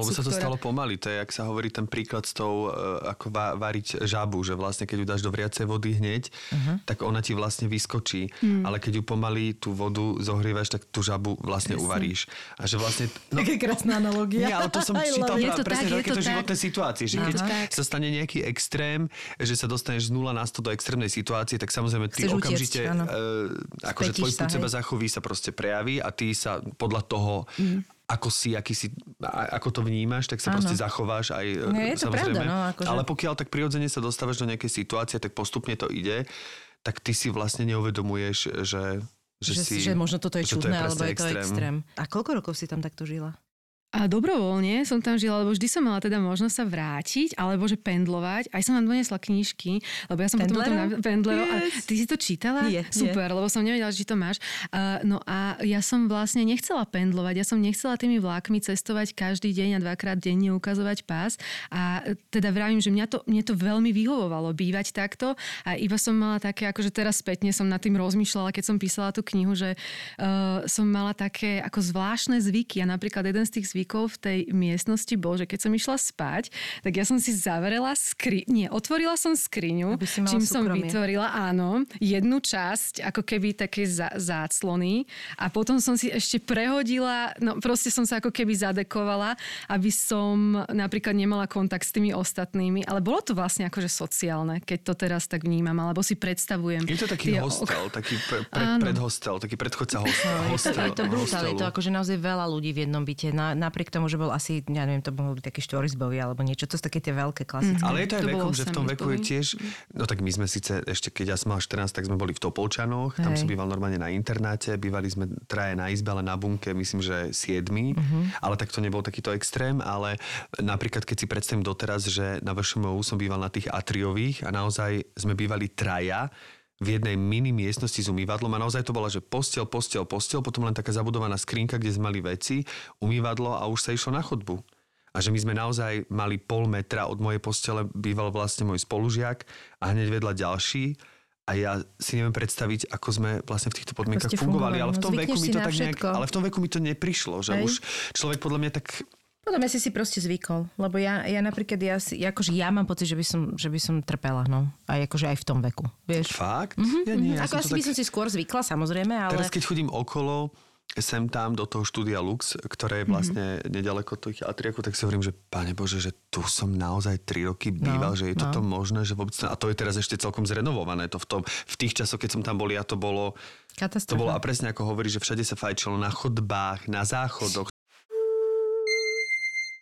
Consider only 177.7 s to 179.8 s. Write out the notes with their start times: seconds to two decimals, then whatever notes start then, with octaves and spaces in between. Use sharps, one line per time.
178.11 A4
178.87 C7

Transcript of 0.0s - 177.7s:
No, lebo sa to ktorá... stalo pomaly, to je, jak sa hovorí ten príklad s tou, uh, ako va- variť žabu, že vlastne keď ju dáš do vriacej vody hneď, uh-huh. tak ona ti vlastne vyskočí. Hmm. Ale keď ju pomaly tú vodu zohrievaš, tak tú žabu vlastne Presne. uvaríš. A že vlastne... No, Také krásna analogia. Nie, ale to som čítal je to presne tak, je to životné tak. situácie, že keď Aha. sa stane nejaký extrém, že sa dostaneš z 0 na 100 do extrémnej situácie, tak samozrejme ty Chceš okamžite, utiecť, uh, akože tvoj púd seba zachoví sa proste prejaví a ty sa podľa toho Mhm. ako si, aký si, ako to vnímaš, tak sa Áno. proste zachováš aj No, je to samozrejme. pravda, no, akože- Ale pokiaľ tak prirodzene sa dostávaš do nejakej situácie, tak postupne to ide, tak ty si vlastne neuvedomuješ, že, že, Že, si, že možno toto je čudné, alebo presne je to extrém. A koľko rokov si tam takto žila? A dobrovoľne som tam žila, lebo vždy som mala teda možnosť sa vrátiť, alebo že pendlovať. Aj som tam donesla knižky, lebo ja som potom... Pendlerov? potom na- Pendlerov. A Yes. ty si to čítala? Nie. Super, lebo som nevedela, že to máš. Uh, no a ja som vlastne nechcela pendlovať, ja som nechcela tými vlákmi cestovať každý deň a dvakrát denne ukazovať pás. A teda vravím, že mňa to, mne to veľmi vyhovovalo bývať takto a iba som mala také, akože teraz spätne som nad tým rozmýšľala, keď som písala tú knihu, že uh, som mala také ako zvláštne zvyky a napríklad jeden z tých zvykov v tej miestnosti bol, že keď som išla spať, tak ja som si zavrela skri... Nie, otvorila som skriňu, čím som súkromie. vytvorila, áno, jednu časť, ako keby také zá, záclony a potom som si ešte prehodila, no proste som sa ako keby zadekovala, aby som napríklad nemala kontakt s tými ostatnými, ale bolo to vlastne akože sociálne, keď to teraz tak vnímam, alebo si predstavujem. Je to taký tie hostel, taký pre, pre, predhostel, taký predchodca hostel, No, je to, je to brutál, je to akože naozaj veľa ľudí v jednom byte. Na, napriek tomu, že bol asi, ja neviem, to byť taký štvorizbový alebo niečo. To sú také tie veľké klasické. Ale je to aj To vekom, že v tom veku je tiež... No tak my sme síce, ešte keď ja som mal 14, tak sme boli v Topolčanoch, tam Hej. som býval normálne na internáte, bývali sme traje na izbe, ale na bunke myslím, že siedmi, Mhm. ale tak to nebol takýto extrém, ale napríklad keď si predstavím doteraz, že na VŠMU som býval na tých atriových a naozaj sme bývali traja, v jednej mini miestnosti s umývadlom a naozaj to bola, že postel, postel, postel, potom len taká zabudovaná skrinka, kde sme mali veci, umývadlo a už sa išlo na chodbu. A že my sme naozaj mali pol metra od mojej postele, býval vlastne môj spolužiak a hneď vedľa ďalší. A ja si neviem predstaviť, ako sme vlastne v týchto podmienkach fungovali, fungovali, ale v no, tom veku zvykneš mi to tak nejak, ale v tom veku mi to neprišlo, že Hej. už človek podľa mňa tak Potom ja si si proste zvykol, lebo ja, ja napríklad, ja, si, akože ja mám pocit, že by som, že by som trpela, no. Aj akože aj v tom veku, vieš. fakt, ja nie, ja Ako asi by som si skôr zvykla, samozrejme, ale... Teraz keď chodím okolo, sem tam do toho štúdia Lux, ktoré je vlastne mm-hmm. nedaleko tých atriakov, tak si hovorím, že pane Bože, že tu som naozaj 3 roky býval, No, že je no. toto možné, že vôbec... A to je teraz ešte celkom zrenovované. To v, tom, v tých časoch, keď som tam bol, ja to bolo... Katastrofa. To bolo a presne ako hovorí, že všade sa fajčilo na chodbách, na záchodoch.